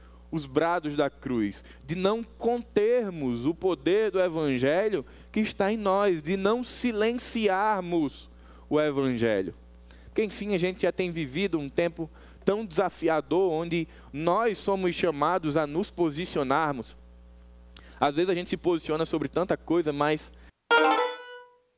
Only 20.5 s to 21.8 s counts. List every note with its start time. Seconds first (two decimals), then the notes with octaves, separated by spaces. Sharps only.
20.71 A#4
20.77 D#4
20.84 C4
20.91 A4
20.98 B4